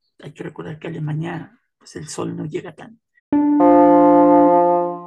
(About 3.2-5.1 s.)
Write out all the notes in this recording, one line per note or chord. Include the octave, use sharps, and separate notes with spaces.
D4
F3